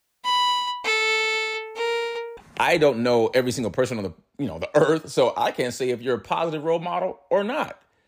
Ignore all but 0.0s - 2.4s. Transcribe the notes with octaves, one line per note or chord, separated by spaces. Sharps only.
B5
A4
A#4